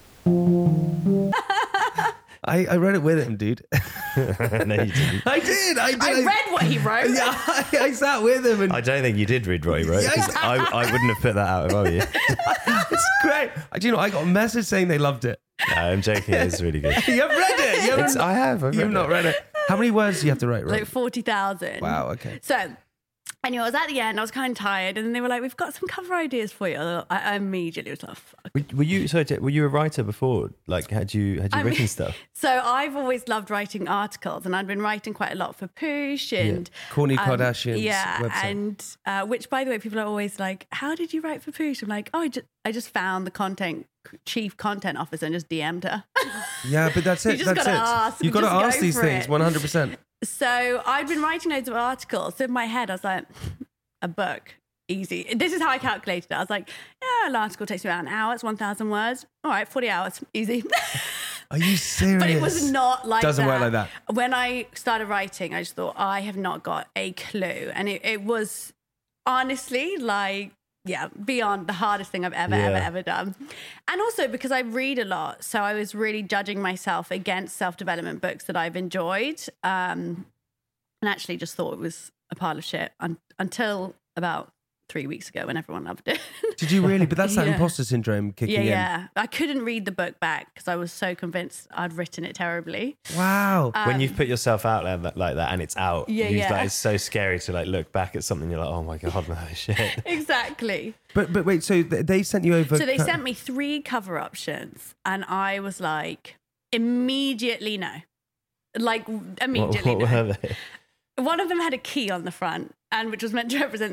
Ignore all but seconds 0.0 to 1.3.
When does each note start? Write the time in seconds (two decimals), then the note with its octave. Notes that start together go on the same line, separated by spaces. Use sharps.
0.26 F3
0.46 F3
0.66 D#3
1.06 G3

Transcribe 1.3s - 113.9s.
I, I read it with him, dude. no, you didn't. I did. I did. I read what he wrote. Yeah, I, I sat with him, and I don't think you did read what he wrote. 'cause I, I wouldn't have put that out if I were you. it's great. I, do you know? I got a message saying they loved it. No, I'm joking. It's really good. You haven't read it. You It's, haven't, I have. I've you've read not read it. How many words do you have to write? Right? Like 40,000. wow. Okay. So, anyway, I was at the end, I was kind of tired, and they were like, We've got some cover ideas for you. I, I immediately was like, Fuck. Were, were you sorry? Were you a writer before? Like, had you had you I written mean- stuff? So, I've always loved writing articles, and I'd been writing quite a lot for Poosh and Kourtney um, Kardashian's yeah, website. and uh, which, by the way, people are always like, "How did you write for Poosh?" I'm like, "Oh, I just, I just found the content chief content officer and just DM'd her." Yeah, but that's it. You just that's gotta it. ask You've got to ask these things. One hundred percent. So I'd been writing loads of articles. So in my head, I was like, a book, easy. This is how I calculated it. I was like, yeah, an article takes me about an hour. It's 1,000 words. All right, 40 hours, easy. Are you serious? but it was not like Doesn't that. work like that. When I started writing, I just thought, I have not got a clue. And it, it was honestly like, yeah, beyond the hardest thing I've ever, Yeah. ever, ever done. And also because I read a lot. So I was really judging myself against self development books that I've enjoyed. Um, and actually just thought it was a pile of shit un- until about three weeks ago when everyone loved it. Did you really? But that's that Yeah. imposter syndrome kicking yeah, in. yeah. I couldn't read the book back because I was so convinced I'd written it terribly. Wow. Uh, when you've put yourself out there like that and it's out, Yeah, yeah. Like, it's so scary to like look back at something. You're like, oh my god, no shit. Exactly. but but wait. So they sent you over. So they sent me three cover options, and I was like, immediately no. Like What, immediately what no. Were they? One of them had a key on the front, and which was meant to represent